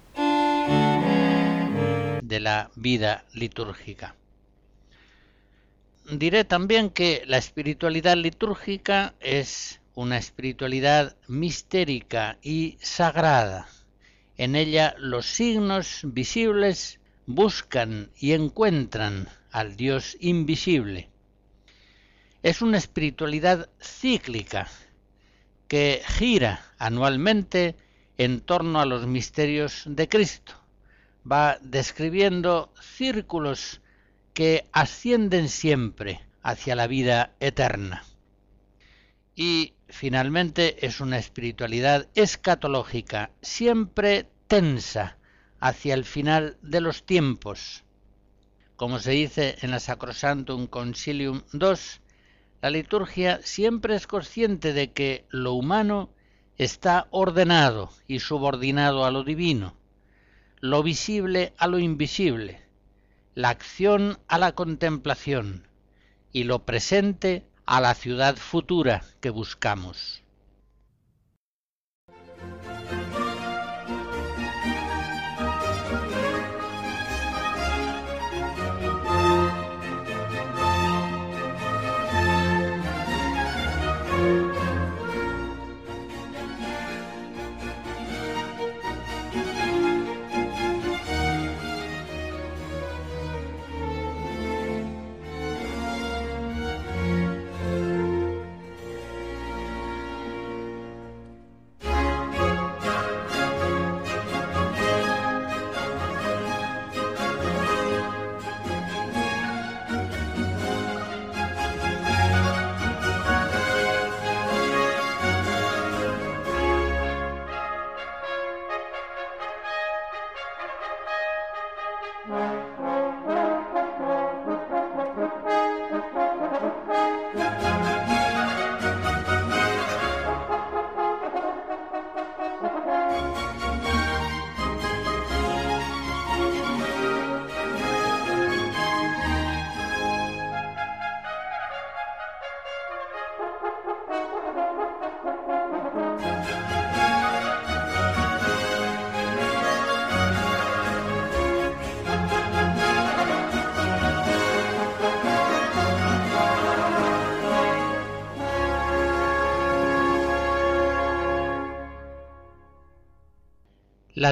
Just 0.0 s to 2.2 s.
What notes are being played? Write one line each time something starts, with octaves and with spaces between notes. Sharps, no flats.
D4 F4
D2 D3 D4 F#4
F3 G#3 B3 C#4
G#2 D3 A#3